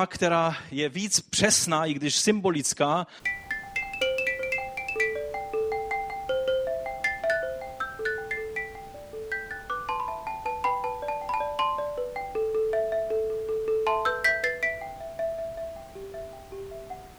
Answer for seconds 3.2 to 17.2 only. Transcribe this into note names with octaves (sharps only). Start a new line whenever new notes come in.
G5 B6 D7
G5
A6 C7
G5
C7 E7
G5
E7
C5 D7 F#7
C5 E7
B6 D7
C5 D7
C7 E7
G5
G5 D7
E7
A4 B6 D7
D5
G5
A4
G5
G5
G5
C5
C5
E5
G5
G5 A6 C7
E5
F#6 A6
C5
G5
G5 E6 G6
A4
F#6 A6
G5
A6 C7
A4
G5 B6 D7
G5
D5
A4
G5 G6 B6
G5 F#6 A6
B4 D6 F#6
B4 A5 C6
B5
E5 A5
G5 A5
B4 A5
B4 G5 B5
B4 A5
D5
A5
G5
B5
A5
D5
D5 A5 C6
D5
B4
G5
A4
A4
E5
E5
A4
A4
A4
A4
E5 A5 C6
B4 E6 G6
E5 G6 B6
B4 A6 C7
E5 B6 D7
G5
E5
E5
E5
E5
G5
G4
E5
G5
G4
E5
F#5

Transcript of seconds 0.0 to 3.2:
která je víc přesná, i když symbolická,